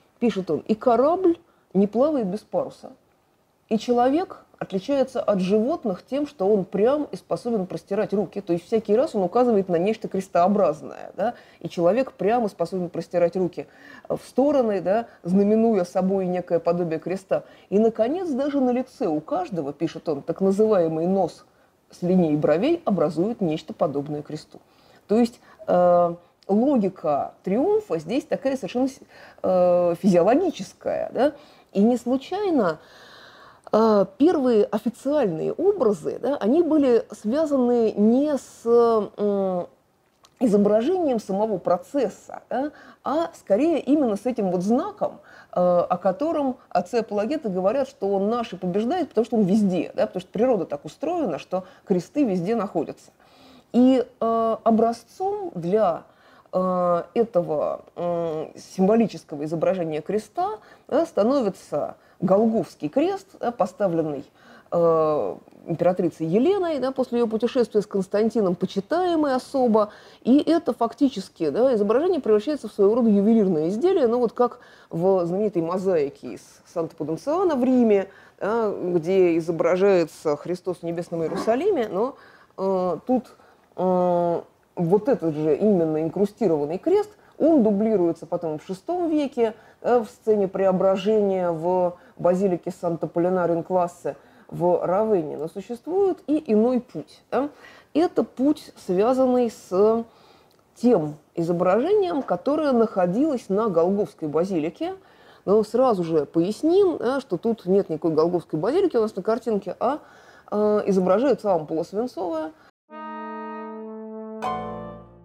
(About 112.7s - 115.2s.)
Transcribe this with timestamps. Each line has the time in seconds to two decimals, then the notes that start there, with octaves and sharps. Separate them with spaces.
112.91 A3 D#4
114.42 A#1 F3 B4 D5 F#5 C6